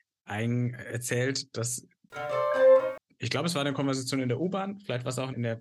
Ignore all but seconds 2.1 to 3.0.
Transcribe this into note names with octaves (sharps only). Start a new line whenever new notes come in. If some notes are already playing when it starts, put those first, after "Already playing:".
D3 A4 A#4
A4 C5 D5
C4 C5 G5 A5
C#4 D#4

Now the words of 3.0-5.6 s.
ich glaube, es war eine Konversation in der U-Bahn, vielleicht war es auch in der